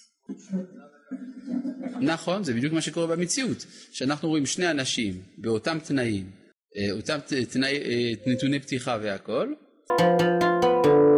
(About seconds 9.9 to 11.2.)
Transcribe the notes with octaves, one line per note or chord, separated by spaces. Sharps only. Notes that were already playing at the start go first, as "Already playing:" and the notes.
Already playing: B3 F4
F3
F3
F4
B3
D3